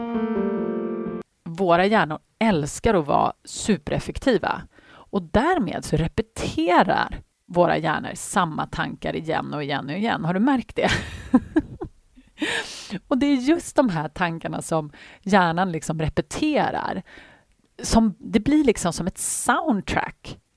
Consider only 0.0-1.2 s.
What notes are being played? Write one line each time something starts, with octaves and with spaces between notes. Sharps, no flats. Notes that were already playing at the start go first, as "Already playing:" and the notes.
Already playing: A#3
A3
G3
F3
F3